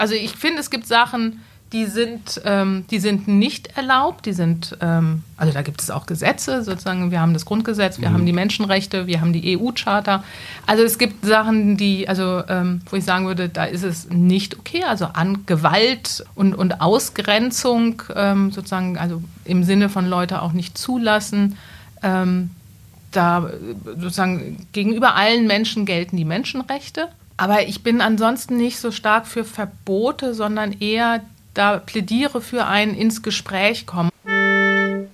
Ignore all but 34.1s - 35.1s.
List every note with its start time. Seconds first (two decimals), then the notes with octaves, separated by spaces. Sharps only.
34.28 G3 A4